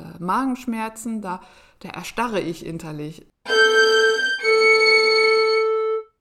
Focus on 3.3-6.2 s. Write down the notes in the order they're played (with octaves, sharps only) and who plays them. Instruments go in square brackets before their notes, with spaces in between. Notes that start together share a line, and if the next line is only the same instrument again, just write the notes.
[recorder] A4 [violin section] G6
[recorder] A4 [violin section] C#7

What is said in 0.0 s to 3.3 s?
Magenschmerzen, da, da erstarre ich innerlich.